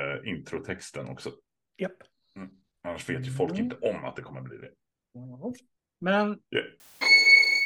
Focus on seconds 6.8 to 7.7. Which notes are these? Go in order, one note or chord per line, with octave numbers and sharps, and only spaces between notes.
C#7